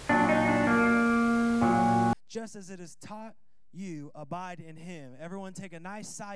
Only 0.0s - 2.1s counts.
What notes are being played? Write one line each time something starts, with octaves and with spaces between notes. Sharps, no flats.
A#2 F#3 D4
D#4
D4
A#3
A#2 F#3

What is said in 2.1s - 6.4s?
just as it is taught you abide in him. Everyone take a nice sigh.